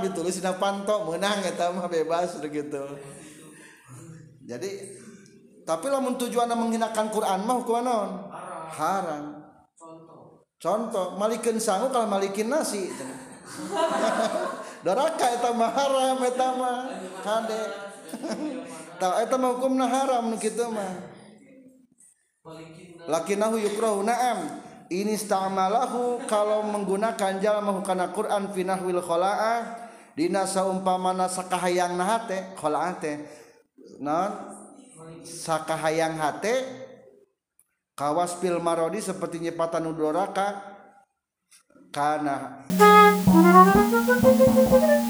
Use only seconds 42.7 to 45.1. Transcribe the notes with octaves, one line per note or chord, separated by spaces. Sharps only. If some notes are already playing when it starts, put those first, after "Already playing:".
Already playing: F#3 G#3
G#4
F#3 G#3
E4
F4
F#4
G4
G#3 A#3 G#4
A#4
B4
A3 B3 C5
C5
A3 B3
C5
B3
G#3 A#3 C5
D#5
D5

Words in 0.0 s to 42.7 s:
ditulis di panto menang eta mah bebas begitu. Jadi tapi lamun tujuanna menghinakan Quran mah hukum naon? Haram. Contoh. Contoh malikin sangu kalau malikin nasi neraka eta mah haram eta mah kade. Tah eta mah hukumna haram nu kitu mah. Lakinahu yukrahu na'am. Ini istamalahu kalau menggunakan jalma hukana Quran finahwil khala'ah dina saumpamana sakahayang nahate khala'ah teh non? Sakahayang hate kawas pil marodi seperti nyepatan udoraka karena